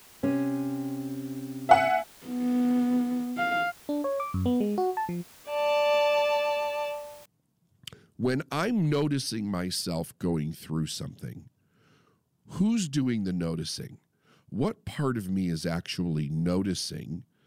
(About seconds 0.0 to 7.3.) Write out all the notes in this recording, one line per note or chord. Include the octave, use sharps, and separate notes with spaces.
C3 C#4
E5 F#5 G#5
B3
F5
D4
C#5
D6
F#2
B3
G#3
F#4
A5
F3
D5 A5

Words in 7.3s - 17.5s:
when I'm noticing myself going through something, who's doing the noticing? What part of me is actually noticing